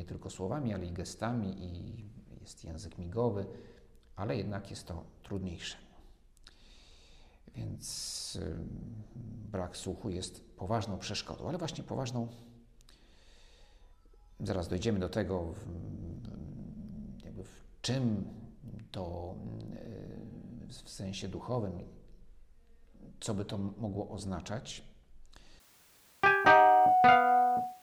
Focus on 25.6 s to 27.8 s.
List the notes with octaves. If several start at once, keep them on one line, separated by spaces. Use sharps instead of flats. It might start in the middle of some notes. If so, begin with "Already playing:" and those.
G4 G#5
D#4 G4 F#5
B3 F5